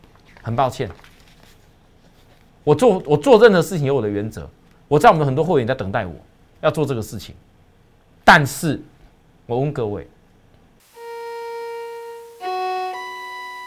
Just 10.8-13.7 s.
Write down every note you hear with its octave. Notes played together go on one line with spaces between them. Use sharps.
A#4
F#4
B5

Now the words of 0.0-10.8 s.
很抱歉，我做我做任何事情有我的原则。我知道我们很多会员在等待我要做这个事情，但是我问各位，